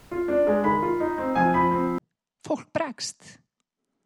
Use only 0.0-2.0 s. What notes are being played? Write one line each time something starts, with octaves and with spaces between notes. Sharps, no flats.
F4
D4
G#3
D#3 B5
F4
D#4
C4
F3 G#5
F3 B5
C4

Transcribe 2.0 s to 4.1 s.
Fólk bregst.